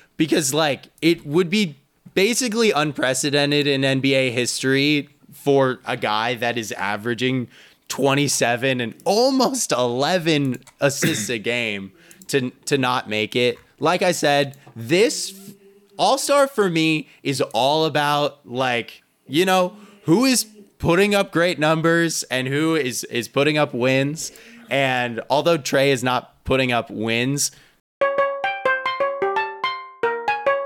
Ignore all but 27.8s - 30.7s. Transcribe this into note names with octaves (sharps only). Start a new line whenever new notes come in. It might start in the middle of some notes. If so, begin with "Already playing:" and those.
C#5
C#5
G5
C5
C6
C#5
G4
A5
C6
A#4
G#5
C#5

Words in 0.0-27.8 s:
because, like, it would be basically unprecedented in NBA history for a guy that is averaging 27 and almost 11 assists a game to to not make it. Like I said, this All Star for me is all about like you know who is putting up great numbers and who is is putting up wins. And although Trae is not putting up wins,